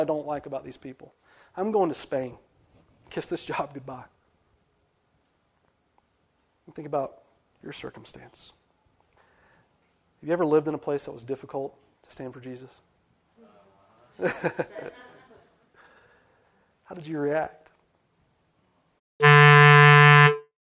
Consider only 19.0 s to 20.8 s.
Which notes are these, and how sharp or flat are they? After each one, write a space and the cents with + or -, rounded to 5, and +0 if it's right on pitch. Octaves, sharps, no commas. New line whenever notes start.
D3 -5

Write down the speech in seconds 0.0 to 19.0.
I don't like about these people. I'm going to Spain. Kiss this job goodbye. And think about your circumstance. Have you ever lived in a place that was difficult to stand for Jesus? How did you react?